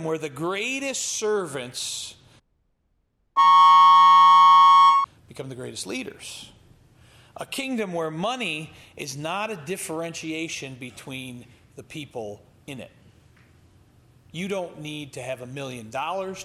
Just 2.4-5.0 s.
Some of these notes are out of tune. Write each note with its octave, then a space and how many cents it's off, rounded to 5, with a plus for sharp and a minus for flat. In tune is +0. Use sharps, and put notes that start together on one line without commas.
A#5 -5 C#6 -10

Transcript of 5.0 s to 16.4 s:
become the greatest leaders. A kingdom where money is not a differentiation between the people in it. You don't need to have a million dollars